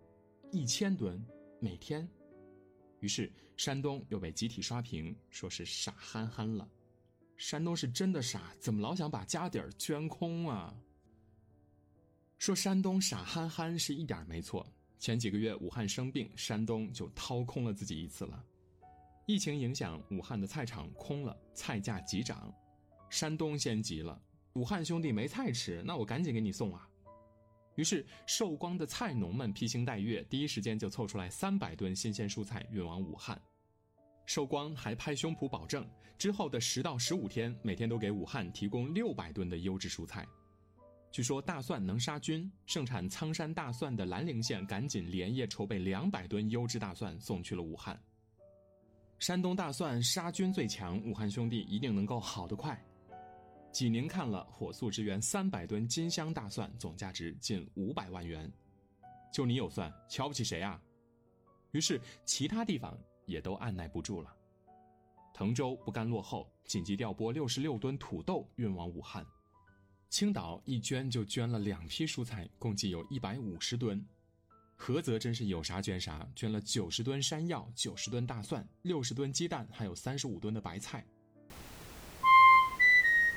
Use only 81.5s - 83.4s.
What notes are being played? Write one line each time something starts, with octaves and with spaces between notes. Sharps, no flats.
C6
B6
A#6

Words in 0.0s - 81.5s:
一千吨每天，于是山东又被集体刷屏，说是傻憨憨了。山东是真的傻，怎么老想把家底儿捐空啊？说山东傻憨憨是一点没错。前几个月武汉生病，山东就掏空了自己一次了。疫情影响，武汉的菜场空了，菜价急涨。山东先急了，武汉兄弟没菜吃，那我赶紧给你送啊！于是寿光的菜农们披星戴月，第一时间就凑出来三百吨新鲜蔬菜运往武汉。寿光还拍胸脯保证，之后的十到十五天，每天都给武汉提供六百吨的优质蔬菜。据说大蒜能杀菌，盛产苍山大蒜的兰陵县赶紧连夜筹备两百吨优质大蒜送去了武汉。山东大蒜杀菌最强，武汉兄弟一定能够好得快。济宁看了，火速支援三百吨金香大蒜，总价值近五百万元。就你有蒜，瞧不起谁啊？于是其他地方。也都按耐不住了。滕州不甘落后，紧急调拨六十六吨土豆运往武汉。青岛一捐就捐了两批蔬菜，共计有一百五十吨。菏泽真是有啥捐啥，捐了九十吨山药、九十吨大蒜、六十吨鸡蛋，还有三十五吨的白菜。